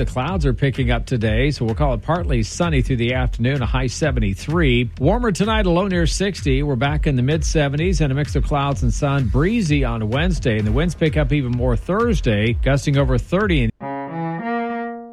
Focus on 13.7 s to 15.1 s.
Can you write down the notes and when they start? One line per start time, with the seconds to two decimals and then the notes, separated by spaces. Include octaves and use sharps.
13.81 C#3
14.12 E3
14.42 A#3